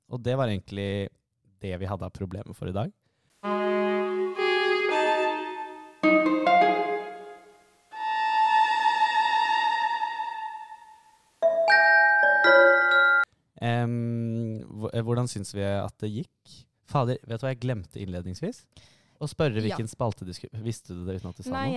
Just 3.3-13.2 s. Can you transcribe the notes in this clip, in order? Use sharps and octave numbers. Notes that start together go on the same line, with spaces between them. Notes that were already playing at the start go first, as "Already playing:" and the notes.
G#3 F#4
G4 G#4
D#4 A5
D#4
C5
F5
G#4
A5 A#5
E5
G#5 G6 A#6
D5
F4 C#5 F6 B6
F6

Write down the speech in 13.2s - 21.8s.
Eh, hvordan syns vi at det gikk? Fader, vet du hva jeg glemte innledningsvis? Å spørre Ja. hvilken spalte du skulle Visste du det uten at du sa Nei, noe?